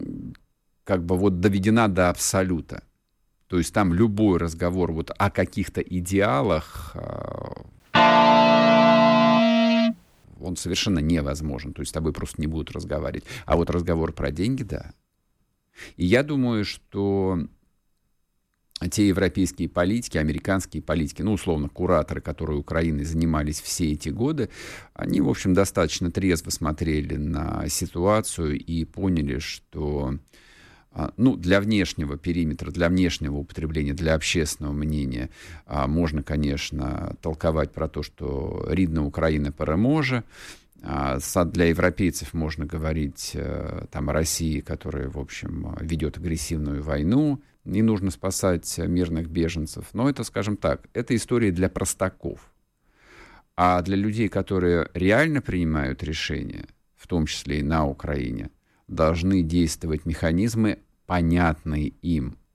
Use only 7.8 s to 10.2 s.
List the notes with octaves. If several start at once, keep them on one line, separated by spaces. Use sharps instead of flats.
D3 F3 A#3 D4 E5